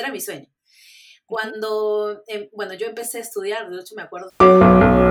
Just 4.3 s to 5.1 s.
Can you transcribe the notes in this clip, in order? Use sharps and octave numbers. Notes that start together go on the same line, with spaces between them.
F#3 D6
B1
B1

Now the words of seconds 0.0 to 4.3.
era mi sueño. Cuando, em, bueno, yo empecé a estudiar, de hecho me acuerdo